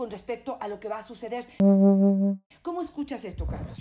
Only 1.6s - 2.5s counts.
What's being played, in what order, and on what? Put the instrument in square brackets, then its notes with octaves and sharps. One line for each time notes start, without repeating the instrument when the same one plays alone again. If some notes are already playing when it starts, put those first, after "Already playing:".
Already playing: [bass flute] G3